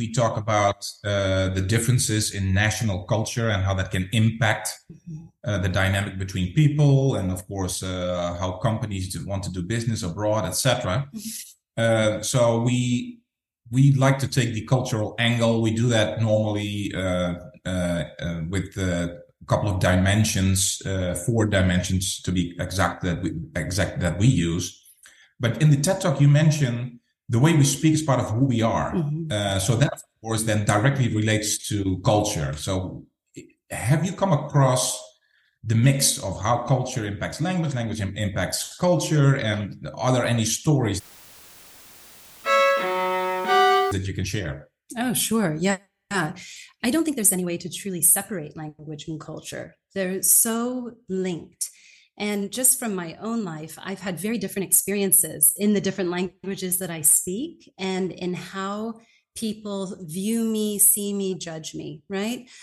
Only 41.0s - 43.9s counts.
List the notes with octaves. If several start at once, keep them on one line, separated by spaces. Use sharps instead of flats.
C#5 E5
F#3
G4 F#5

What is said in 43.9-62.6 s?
that you can share? Oh, sure. Yeah. I don't think there's any way to truly separate language and culture. They're so linked. And just from my own life, I've had very different experiences in the different languages that I speak and in how people view me, see me, judge me, right?